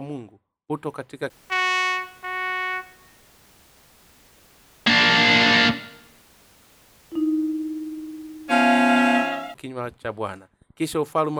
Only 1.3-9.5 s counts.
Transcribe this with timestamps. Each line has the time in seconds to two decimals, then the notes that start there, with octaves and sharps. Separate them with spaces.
1.51 F#4
2.24 F#4
4.87 A#3 D4
7.12 D#4 E4
8.49 F3 B3 C#4 E5 F5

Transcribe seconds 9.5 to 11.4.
kinywa cha bwana. Kisha ufalume